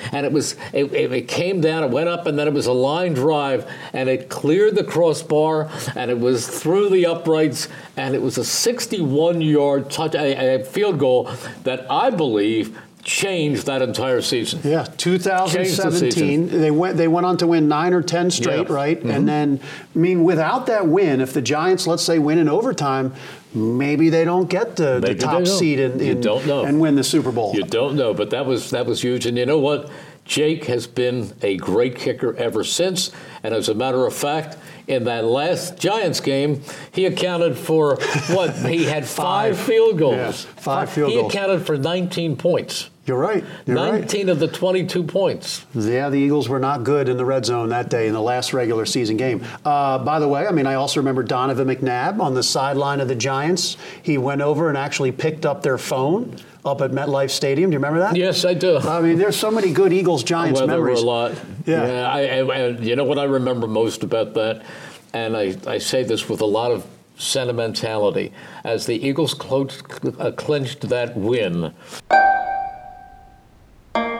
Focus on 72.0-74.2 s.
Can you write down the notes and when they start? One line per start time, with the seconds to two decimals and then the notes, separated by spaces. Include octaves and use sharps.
72.11 F#5 G5
73.95 A#3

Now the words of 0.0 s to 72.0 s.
And it was it, it, came down, it went up, and then it was a line drive, and it cleared the crossbar, and it was through the uprights, and it was a 61 yard touch, a, a field goal that I believe changed that entire season. Yeah, 2017. The they went they went on to win 9 or 10 straight, yeah. right? Mm-hmm. And then I mean without that win, if the Giants let's say win in overtime, maybe they don't get the, the top seed in, in, don't know. and win the Super Bowl. You don't know, but that was that was huge and you know what? Jake has been a great kicker ever since, and as a matter of fact, in that last Giants game, he accounted for what? he had five, five field goals. Yeah, five field he goals. He accounted for 19 points. You're right. You're 19 right. of the 22 points. Yeah, the Eagles were not good in the red zone that day in the last regular season game. Uh, by the way, I mean, I also remember Donovan McNabb on the sideline of the Giants. He went over and actually picked up their phone up at MetLife Stadium. Do you remember that? Yes, I do. I mean, there's so many good Eagles Giants well, memories. There were a lot. Yeah. yeah I, I, you know what I remember most about that? And I, I say this with a lot of sentimentality. As the Eagles uh, clinched that win,